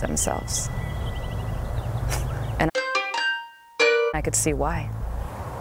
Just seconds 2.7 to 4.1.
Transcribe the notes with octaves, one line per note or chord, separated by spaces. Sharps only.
C5 G6
G4
A#5 G6
A#4 B4 D5 F#6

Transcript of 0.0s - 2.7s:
themselves. and